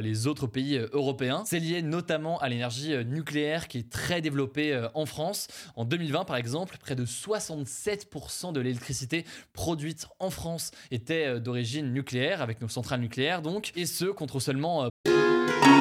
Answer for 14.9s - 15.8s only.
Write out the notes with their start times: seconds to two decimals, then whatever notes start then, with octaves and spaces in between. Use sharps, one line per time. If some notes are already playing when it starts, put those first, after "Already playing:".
15.06 B3 F4 G#4
15.48 A#4 B4
15.62 C#4 A#5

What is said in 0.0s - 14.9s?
les autres pays européens. C'est lié notamment à l'énergie nucléaire qui est très développée en France. En 2020 par exemple, près de 67% de l'électricité produite en France était d'origine nucléaire avec nos centrales nucléaires donc et ce contre seulement